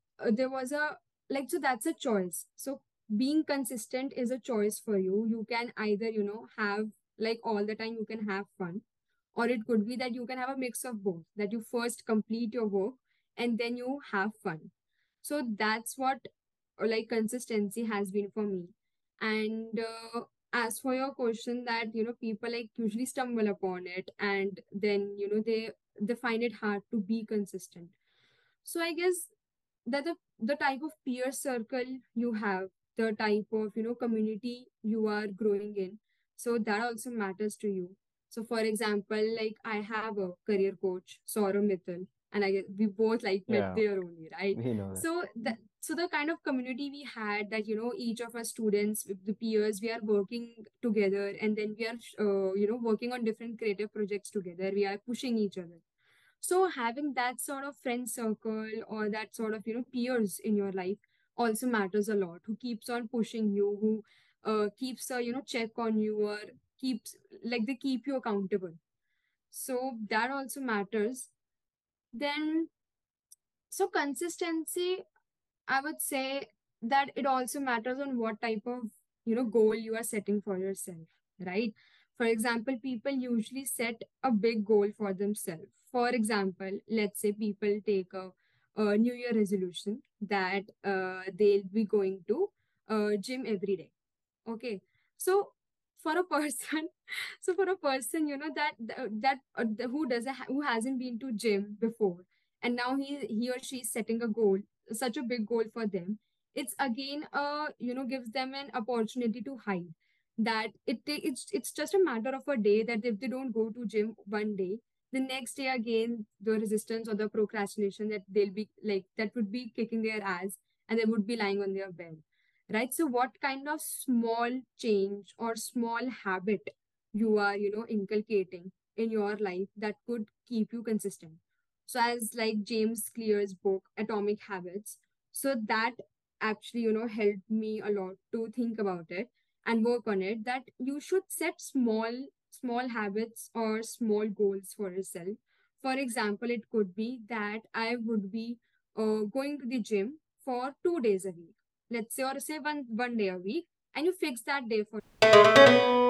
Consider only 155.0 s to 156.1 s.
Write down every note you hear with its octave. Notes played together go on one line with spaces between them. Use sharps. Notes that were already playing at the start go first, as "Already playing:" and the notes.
A3
G#3
A3
C#4
B3